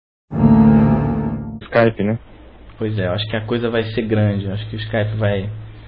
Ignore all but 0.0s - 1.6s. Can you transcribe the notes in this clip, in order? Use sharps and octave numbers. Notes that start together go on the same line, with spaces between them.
A1 D2 A3 A#3